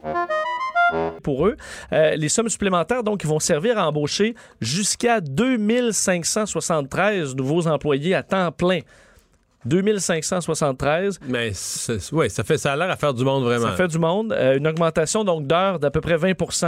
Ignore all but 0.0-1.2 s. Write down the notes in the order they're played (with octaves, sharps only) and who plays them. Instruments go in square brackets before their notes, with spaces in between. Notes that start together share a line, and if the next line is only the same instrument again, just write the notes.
[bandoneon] D#2
F4
D#5
B5
C6
F5
E2